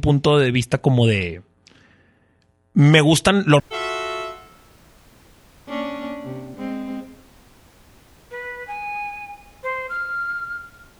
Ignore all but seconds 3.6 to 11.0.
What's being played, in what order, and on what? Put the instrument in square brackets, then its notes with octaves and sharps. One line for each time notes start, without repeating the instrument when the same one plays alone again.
[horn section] F4 F#4 A4 E5
[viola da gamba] A#3 C#4 D4
C3
G#3 C4
[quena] B4
G#5
C5
F6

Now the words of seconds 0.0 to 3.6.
punto de vista como de, me gustan